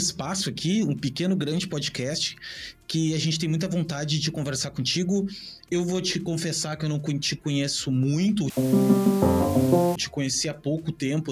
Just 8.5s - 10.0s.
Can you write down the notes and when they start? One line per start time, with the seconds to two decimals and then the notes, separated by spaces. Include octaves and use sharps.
8.57 C3
8.73 G3
8.89 G3
9.06 G3
9.22 F2
9.40 G1
9.55 C3
9.72 F3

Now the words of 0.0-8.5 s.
espaço aqui, um pequeno grande podcast que a gente tem muita vontade de conversar contigo. Eu vou te confessar que eu não te conheço muito,